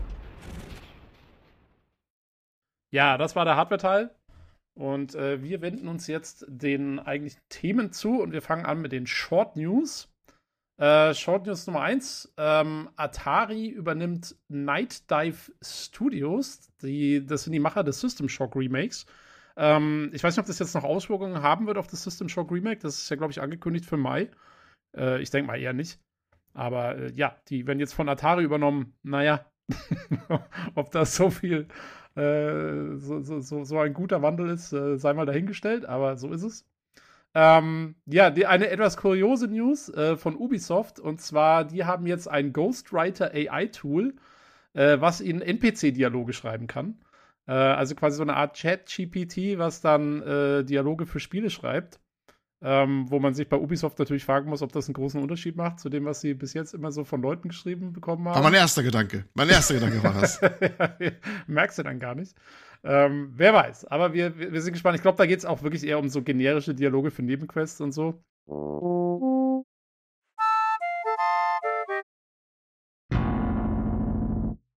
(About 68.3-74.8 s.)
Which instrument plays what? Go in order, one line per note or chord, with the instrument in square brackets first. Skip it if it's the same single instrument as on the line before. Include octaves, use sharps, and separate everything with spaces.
[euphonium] D2
F3
C4
[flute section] A5 E6
F5
A4 F5 A5
F5 A5 C6 D#6
A4 D5 F5
G4 D#5 C#6
[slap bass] E1 A1 F2 B2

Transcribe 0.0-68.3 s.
Ja, das war der Hardware-Teil. Und äh, wir wenden uns jetzt den eigentlichen Themen zu und wir fangen an mit den Short News. Äh, Short News Nummer 1. Ähm, Atari übernimmt Night Dive Studios. Die, das sind die Macher des System Shock Remakes. Ähm, ich weiß nicht, ob das jetzt noch Auswirkungen haben wird auf das System Shock Remake. Das ist ja, glaube ich, angekündigt für Mai. Äh, ich denke mal eher nicht. Aber äh, ja, die werden jetzt von Atari übernommen. Naja, ob das so viel, äh, so, so, so ein guter Wandel ist, äh, sei mal dahingestellt, aber so ist es. Ähm, ja, die, eine etwas kuriose News äh, von Ubisoft und zwar, die haben jetzt ein Ghostwriter AI-Tool, äh, was ihnen NPC-Dialoge schreiben kann. Äh, also quasi so eine Art Chat-GPT, was dann äh, Dialoge für Spiele schreibt. Ähm, wo man sich bei Ubisoft natürlich fragen muss, ob das einen großen Unterschied macht zu dem, was sie bis jetzt immer so von Leuten geschrieben bekommen haben. War mein erster Gedanke. Mein erster Gedanke war das. merkst du dann gar nicht. Ähm, wer weiß. Aber wir, wir sind gespannt. Ich glaube, da geht es auch wirklich eher um so generische Dialoge für Nebenquests und so.